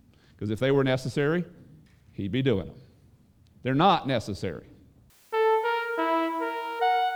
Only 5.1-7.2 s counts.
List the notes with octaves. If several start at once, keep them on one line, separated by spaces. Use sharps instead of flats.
A4
A#4
E4
A#4
F#5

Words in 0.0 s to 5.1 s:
Because if they were necessary, he'd be doing them. They're not necessary.